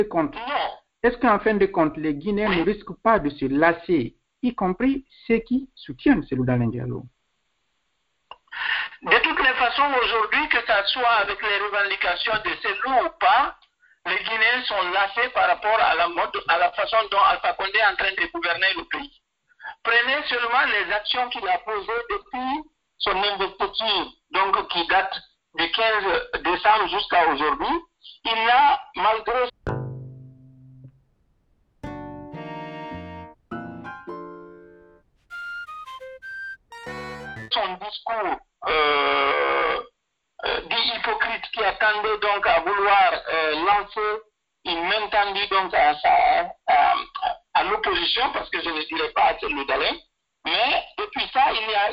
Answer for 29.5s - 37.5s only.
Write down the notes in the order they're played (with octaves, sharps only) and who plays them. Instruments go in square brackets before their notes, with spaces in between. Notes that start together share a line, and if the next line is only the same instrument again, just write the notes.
[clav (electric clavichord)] G#1 A2 [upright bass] C3
[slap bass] F#1 A#2 [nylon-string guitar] D4 F#4
[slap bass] D#3 F3 [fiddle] A#3 D#4
[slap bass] F2 F3 C4
[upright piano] F2 A#2 E3 F5 E6 F#6
G5 G#5 C6 F6 G6
F3 D4 A4 C6
[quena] F6
D#6
C6
C5
G6
[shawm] A#4 [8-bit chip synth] A#5
[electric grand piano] D2 [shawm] F#4 [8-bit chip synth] B4
[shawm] G5
[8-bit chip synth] A2 [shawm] A5 [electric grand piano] A#6 B6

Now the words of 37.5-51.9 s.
son discours euh, euh, dit hypocrite qui attendait donc à vouloir euh, lancer une main tendue donc à, l'opposition, parce que je ne dirais pas à celui d'Alain, mais depuis ça, il n'y a